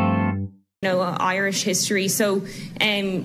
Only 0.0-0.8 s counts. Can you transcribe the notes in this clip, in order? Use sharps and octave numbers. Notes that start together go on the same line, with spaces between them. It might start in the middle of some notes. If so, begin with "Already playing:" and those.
Already playing: G2 F3 A3 C4 F4 A4